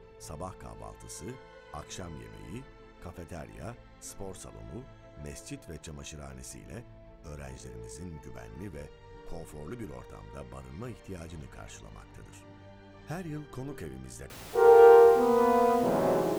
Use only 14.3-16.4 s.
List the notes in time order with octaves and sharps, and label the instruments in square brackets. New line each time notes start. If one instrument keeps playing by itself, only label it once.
[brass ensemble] F4 G4 A4 A#4
A#3 B3
D2 G#2 C3 E3 F#3